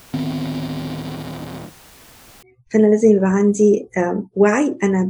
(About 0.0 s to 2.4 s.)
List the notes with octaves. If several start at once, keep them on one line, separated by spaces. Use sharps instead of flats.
D1 D#3 B3 C4